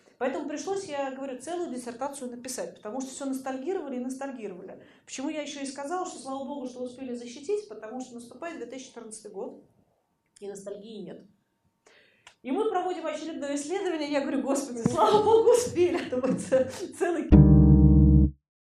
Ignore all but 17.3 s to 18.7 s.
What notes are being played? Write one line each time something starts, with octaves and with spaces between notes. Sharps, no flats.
C#2 D3 D#3 G3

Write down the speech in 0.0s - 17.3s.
Поэтому пришлось, я говорю, целую диссертацию написать, потому что все ностальгировали и ностальгировали. Почему я еще и сказала, что слава богу, что успели защитить, потому что наступает 2014 год, и ностальгии нет. И мы проводим очередное исследование, я говорю, господи, слава богу, успели, а то вот целый